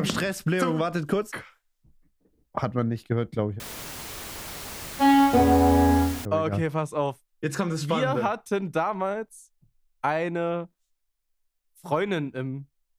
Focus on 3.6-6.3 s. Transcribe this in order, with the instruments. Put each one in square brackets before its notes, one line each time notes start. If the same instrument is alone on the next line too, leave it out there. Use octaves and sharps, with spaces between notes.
[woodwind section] C#4
[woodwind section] E2 C#4 [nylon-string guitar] B3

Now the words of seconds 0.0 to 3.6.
habe Stressblähung, Zum- wartet kurz. Hat man nicht gehört, glaube ich.